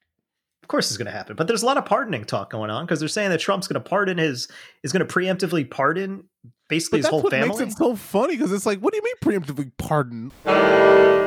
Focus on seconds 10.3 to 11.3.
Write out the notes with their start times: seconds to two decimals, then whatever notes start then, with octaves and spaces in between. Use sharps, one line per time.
10.46 A2 D#3 G3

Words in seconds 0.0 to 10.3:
Of course is going to happen. But there's a lot of pardoning talk going on because they're saying that Trump's going to pardon his, is going to preemptively pardon basically his whole that's what family. makes it so funny because it's like, what do you mean preemptively pardon?